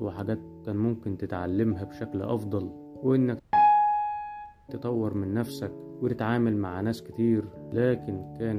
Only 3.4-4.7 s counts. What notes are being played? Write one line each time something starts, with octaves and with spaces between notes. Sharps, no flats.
G#5